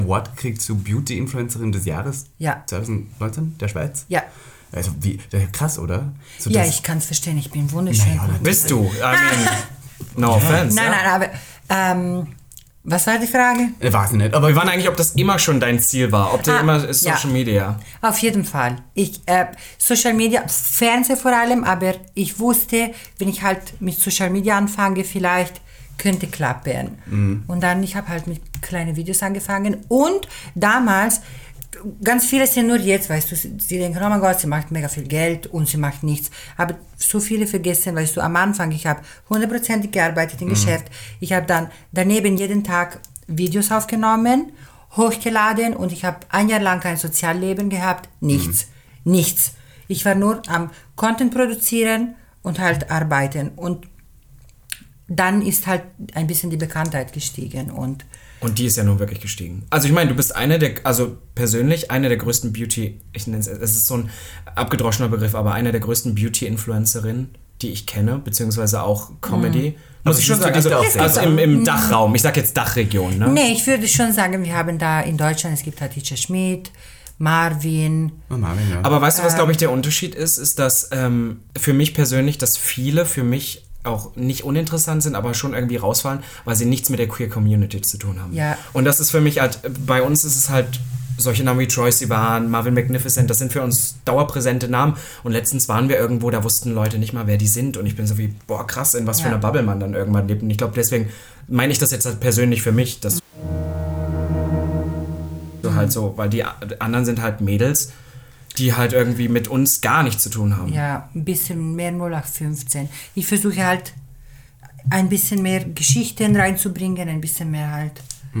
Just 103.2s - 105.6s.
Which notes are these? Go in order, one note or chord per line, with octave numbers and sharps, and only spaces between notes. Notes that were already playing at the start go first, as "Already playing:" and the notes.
E2 D#3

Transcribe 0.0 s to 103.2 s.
Award gekriegt zu Beauty-Influencerin des Jahres Ja. 2019 der Schweiz. Ja. Also wie, krass, oder? So ja, ich kann es verstehen, ich bin wunderschön. Naja. Bist du? I mean, no offense. Nein, ja. nein, aber ähm, was war die Frage? Äh, weiß ich nicht, aber Wir waren eigentlich, ob das immer schon dein Ziel war, ob das Ah, immer ist ja. Social Media. Auf jeden Fall. Ich, äh, Social Media, Fernsehen vor allem, aber ich wusste, wenn ich halt mit Social Media anfange, vielleicht könnte klappen. Und dann, ich habe halt mit kleinen Videos angefangen und damals, ganz viele sind nur jetzt, weißt du, sie denken, oh mein Gott, sie macht mega viel Geld und sie macht nichts. Aber so viele vergessen, weißt du, am Anfang, ich habe hundertprozentig gearbeitet im Geschäft. Ich habe dann daneben jeden Tag Videos aufgenommen, hochgeladen und ich habe ein Jahr lang kein Sozialleben gehabt, nichts, nichts. Ich war nur am Content produzieren und halt arbeiten und dann ist halt ein bisschen die Bekanntheit gestiegen und Und die ist ja nun wirklich gestiegen. Also ich meine, du bist eine der, also persönlich eine der größten Beauty, ich nenne es, es ist so ein abgedroschener Begriff, aber eine der größten Beauty-Influencerinnen, die ich kenne, beziehungsweise auch Comedy. Muss Aber ich schon sagen, also, also im, im Dachraum, ich sag jetzt Dachregion, ne? Nee, ich würde schon sagen, wir haben da in Deutschland, es gibt Hatice Schmidt, Marvin. Oh, Marvin, ja. Aber weißt du, was glaube ich der Unterschied ist? Ist, dass ähm, für mich persönlich, dass viele für mich auch nicht uninteressant sind, aber schon irgendwie rausfallen, weil sie nichts mit der Queer Community zu tun haben. Ja. Und das ist für mich halt, bei uns ist es halt solche Namen wie Troy Sivan, Marvin Magnificent, das sind für uns dauerpräsente Namen. Und letztens waren wir irgendwo, da wussten Leute nicht mal, wer die sind. Und ich bin so wie, boah, krass, in was für Ja. einer Bubble man dann irgendwann lebt. Und ich glaube, deswegen meine ich das jetzt halt persönlich für mich, dass Mhm.